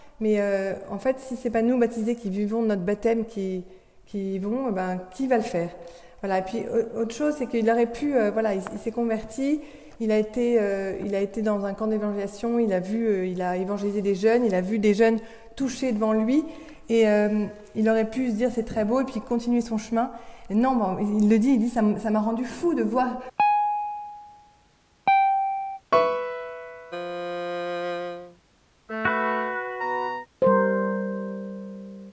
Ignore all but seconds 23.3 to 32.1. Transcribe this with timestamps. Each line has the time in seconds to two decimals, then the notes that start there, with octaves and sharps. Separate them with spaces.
23.40 G#5
25.08 G5
25.92 B4 E5 C#6
26.92 F3
28.90 A3
29.05 F#4 B4
29.81 B2 B3 A#5
30.42 G3 A#4 C5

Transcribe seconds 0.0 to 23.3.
mais euh, en fait, si c'est pas nous baptisés qui vivons notre baptême, qui, qui vont, eh ben, qui va le faire? Voilà. Et puis au- autre chose, c'est qu'il aurait pu, euh, voilà, il, s'est converti, il a été, euh, il a été dans un camp d'évangélisation, il a vu, il a évangélisé des jeunes, il a vu des jeunes touchés devant lui, et euh, il aurait pu se dire c'est très beau et puis continuer son chemin. Non, bon, il le dit, il dit ça m'a rendu fou de voir.